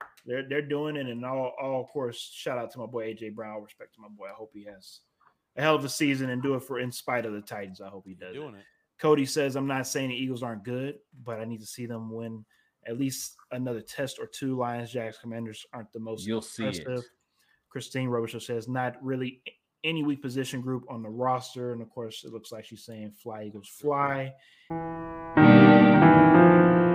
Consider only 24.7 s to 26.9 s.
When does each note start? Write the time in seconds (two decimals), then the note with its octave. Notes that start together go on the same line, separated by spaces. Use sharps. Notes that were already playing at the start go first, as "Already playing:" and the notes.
Already playing: E3
25.37 B2 D#3 G3 A#3 D4 G4
25.94 D#3
26.02 E3
26.34 F3